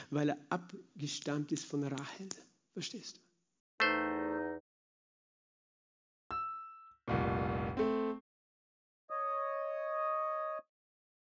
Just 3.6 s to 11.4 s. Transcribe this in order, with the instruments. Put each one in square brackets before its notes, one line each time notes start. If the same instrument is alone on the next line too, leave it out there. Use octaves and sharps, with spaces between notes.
[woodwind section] E2 D#4 [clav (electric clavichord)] A3 C5
[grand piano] E6
F1 C2 A#2
A3 C4
[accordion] C#5 D#5 D#6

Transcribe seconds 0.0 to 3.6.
weil er abgestammt ist von Rahel. Verstehst du?